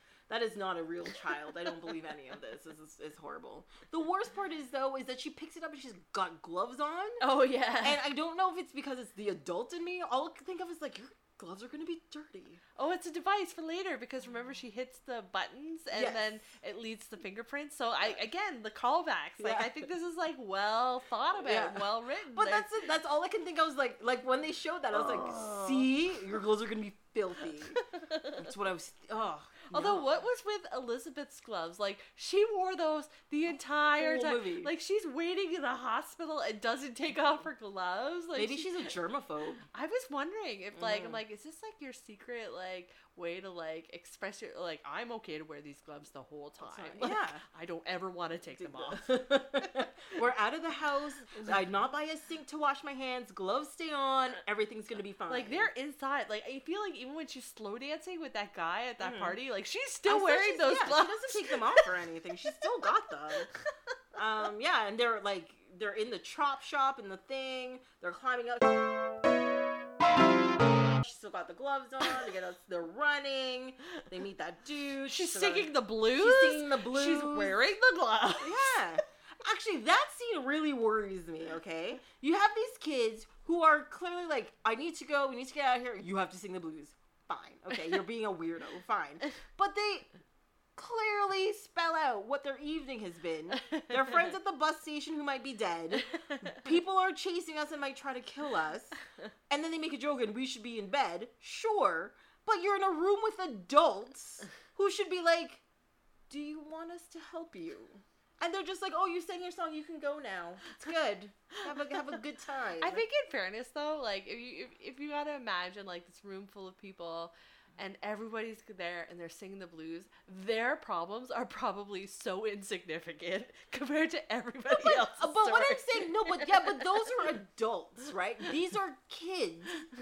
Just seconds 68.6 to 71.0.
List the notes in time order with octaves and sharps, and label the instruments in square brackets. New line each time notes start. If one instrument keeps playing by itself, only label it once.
[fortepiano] A3 G5 [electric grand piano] C5 C#6 E6
[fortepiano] B3 E4 [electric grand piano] C#5 D#5 C#6
[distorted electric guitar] D#4 F5 [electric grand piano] B5 C6 E6
[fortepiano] F3 G3 E5 [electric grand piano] C4 E4 [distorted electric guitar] F4
[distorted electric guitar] C3 A#5 [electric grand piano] A3 C#4 D#6 [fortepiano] A#4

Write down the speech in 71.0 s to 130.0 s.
She's still got the gloves on. They get us. They're running. They meet that dude. She's singing the blues. She's singing the blues. She's wearing the gloves. Yeah. Actually, that scene really worries me, okay? You have these kids who are clearly like, I need to go, we need to get out of here. You have to sing the blues. Fine. Okay, you're being a weirdo. Fine. But they clearly spell out what their evening has been. They're friends at the bus station who might be dead. People are chasing us and might try to kill us. And then they make a joke and we should be in bed. Sure. But you're in a room with adults who should be like, do you want us to help you? And they're just like, oh, you sang your song, you can go now. It's good. Have a have a good time. I think in fairness though, like if you if, if you gotta imagine like this room full of people and everybody's there and they're singing the blues, their problems are probably so insignificant compared to everybody But, uh, else. but what I'm saying, no, but yeah, but those are adults, right? These are kids.